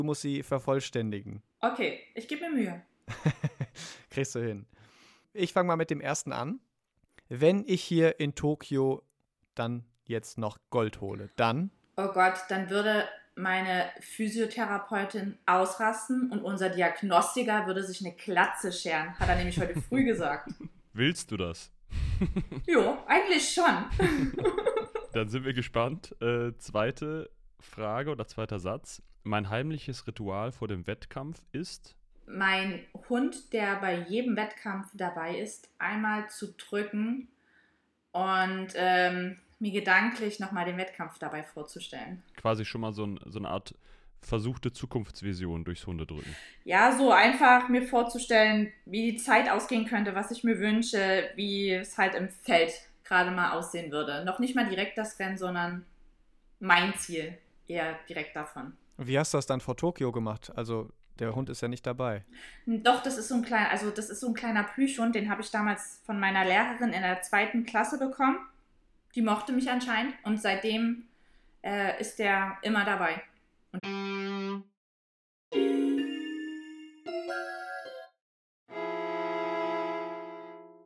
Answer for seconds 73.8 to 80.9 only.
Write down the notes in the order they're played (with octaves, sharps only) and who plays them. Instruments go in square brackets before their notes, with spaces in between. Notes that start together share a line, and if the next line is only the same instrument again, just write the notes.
[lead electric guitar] G3
[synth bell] C#4 F4 G4 G#4 A#4 B4
D#4 A6 F7
F4 E5
C#5 E5 F#5 F6 G6 G#6
C5
[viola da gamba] F3 E4 G#4